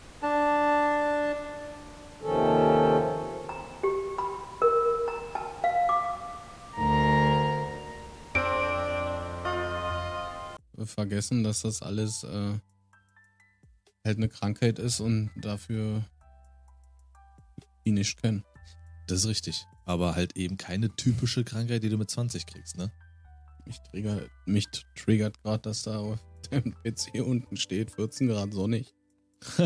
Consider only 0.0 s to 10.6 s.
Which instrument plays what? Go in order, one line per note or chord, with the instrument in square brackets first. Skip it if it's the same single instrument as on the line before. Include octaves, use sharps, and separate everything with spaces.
[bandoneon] D4 A5
[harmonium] D#2 C3 D#3 F3 C#4 A4
[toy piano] A#5
G4
B5
A#4
A#5
A5
F5
D6
[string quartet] D2 A#4 A#5
[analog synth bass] F2 [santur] C4 [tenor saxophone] D4 [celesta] D7
[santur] F4 [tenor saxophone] D#5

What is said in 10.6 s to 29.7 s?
vergessen, dass das alles äh, halt eine Krankheit ist und dafür die nicht kennen. Das ist richtig. Aber halt eben keine typische Krankheit, die du mit 20 kriegst, ne? Mich triggert, mich triggert gerade, dass da auf dem PC unten steht 14 Grad sonnig.